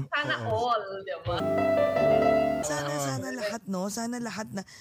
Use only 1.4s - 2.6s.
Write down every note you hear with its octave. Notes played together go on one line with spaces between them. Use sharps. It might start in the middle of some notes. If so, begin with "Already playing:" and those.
Already playing: G2 D3 F3 C4 G4 E5
E5
D5
D2 D3 A3 C4 G4 E5
F5
E5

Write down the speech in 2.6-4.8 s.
Sana, sana lahat, no? Sana lahat na...